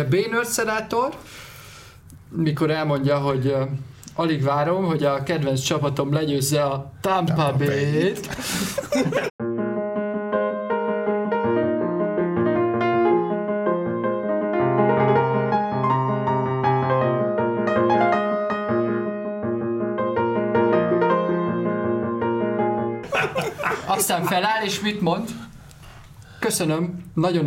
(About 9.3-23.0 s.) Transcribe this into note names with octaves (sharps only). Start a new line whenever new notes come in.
A#2
G#3
G#3
G#3
G#3
G#3 C5
G#3
G#3 A#4
G#3
G#3 G#4
G#3
A#4
A#2
D#4
A#2
F3
G#3
F3
A#2
D#4
A#2 F4
A#2
F4
A#2
G#4
F3
G#3
G#3
F3 C5
A#2
G#3 C5
G#3
D#4
G#3
F4
C3
G#3 G#4
A#4
C3 G#4
G#4
C3 A#4
G#3
G#3 G#5
C3
C6
C3 A#5
G#3
C3 A#5
C3
C3 G#5
C3
C5
A#2 D#5
G#3
A#2 A#4
G#3
D#5
A#2 C5
G#3 G#5
F5
G#3 D#5
G#3
G#3 D#5
A#2
G#3
G#3
G#3
A#2
A#2
G#3
A#2 C5
A#2 A#4
G#3
A#2 A#4
F3 D#5
F3
A#4
G#3 C5
F3
A#2
G#3
A#2
A#2
A#2 A#4
G#3
A#2 G#4
A#2